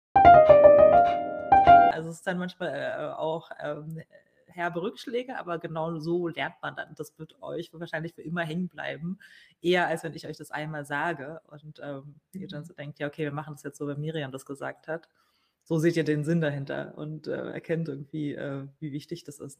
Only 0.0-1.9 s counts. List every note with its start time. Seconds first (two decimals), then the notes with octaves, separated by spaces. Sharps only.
0.16 G5
0.25 F5
0.34 D#5
0.49 D5
0.64 D5
0.78 D#5
0.93 F5
1.52 G5
1.67 F5